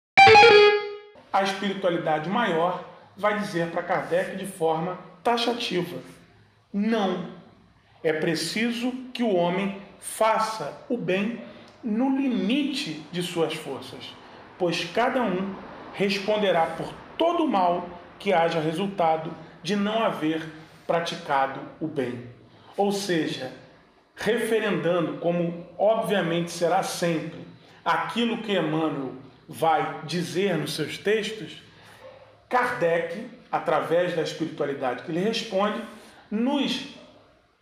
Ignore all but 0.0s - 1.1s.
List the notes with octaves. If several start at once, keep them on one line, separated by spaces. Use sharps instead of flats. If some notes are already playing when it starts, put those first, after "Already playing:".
G5
A4
G#5
A#4
G#4